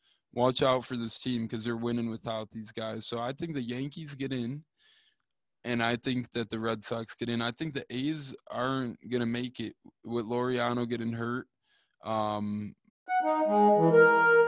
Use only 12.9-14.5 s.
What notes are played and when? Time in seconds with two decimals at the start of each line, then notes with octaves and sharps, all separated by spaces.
13.08 F#5
13.23 D#4
13.47 G#3
13.77 E3
13.92 A#4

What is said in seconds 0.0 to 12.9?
watch out for this team because they're winning without these guys. So I think the Yankees get in. And I think that the Red Sox get in. I think the A's aren't going to make it with Laureano getting hurt. Um,